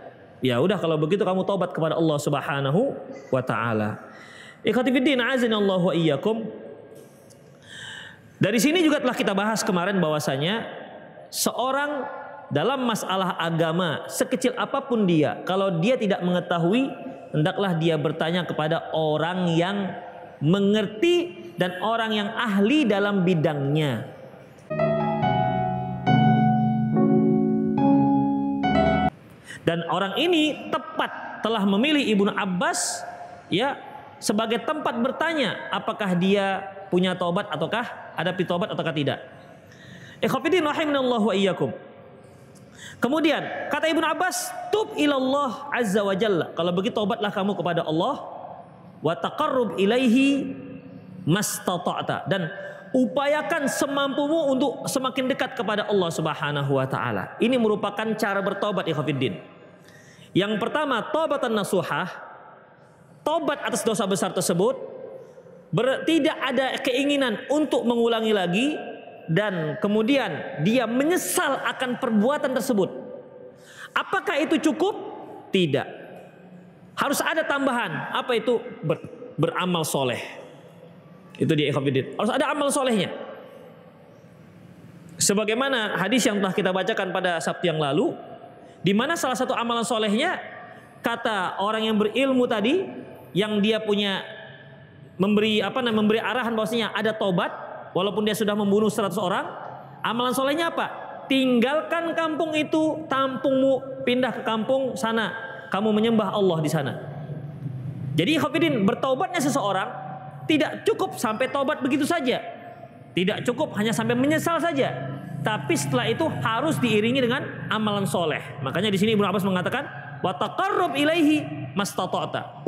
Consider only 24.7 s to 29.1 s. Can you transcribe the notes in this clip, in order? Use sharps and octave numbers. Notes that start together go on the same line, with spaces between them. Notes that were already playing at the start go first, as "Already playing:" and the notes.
Already playing: D#3 A3 D#4 F#4 D#5
E5
G#5
C#2 C3 F#3 F#5
C3 D#3 A3 F#5
C#3 E3 A3 C#4 F#4
C#3 G#3 C#4 G#5
D#2 C#3 E3 G#3 C4 F#5
E5
F#5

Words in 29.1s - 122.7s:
dan orang ini tepat telah memilih Ibnu Abbas ya sebagai tempat bertanya apakah dia punya tobat ataukah ada pitobat ataukah tidak. Ikhwatiddin rahimanallahu wa iyyakum. Kemudian kata Ibnu Abbas, "Tub ilallah azza wa jalla." Kalau begitu tobatlah kamu kepada Allah. Wa taqarrub ilaihi mastata'ta. Dan upayakan semampumu untuk semakin dekat kepada Allah Subhanahu wa taala. Ini merupakan cara bertobat ikhwatiddin. Yang pertama, tobatan nasuhah, tobat atas dosa besar tersebut, ber, tidak ada keinginan untuk mengulangi lagi, dan kemudian dia menyesal akan perbuatan tersebut. Apakah itu cukup? Tidak. Harus ada tambahan. Apa itu? Ber, beramal soleh. Itu dia ikhwatiddin. Harus ada amal solehnya. Sebagaimana hadis yang telah kita bacakan pada Sabtu yang lalu, di mana salah satu amalan solehnya kata orang yang berilmu tadi, yang dia punya memberi apa namanya memberi arahan bahwasanya ada tobat, walaupun dia sudah membunuh 100 orang, amalan solehnya apa? Tinggalkan kampung itu, tampungmu, pindah ke kampung sana. Kamu menyembah Allah di sana. Jadi Khafidin bertobatnya seseorang tidak cukup sampai tobat begitu saja. Tidak cukup hanya sampai menyesal saja, tapi setelah itu harus diiringi dengan amalan soleh. Makanya di sini Ibnu Abbas mengatakan, wa taqarrub ilaihi mastata'ta.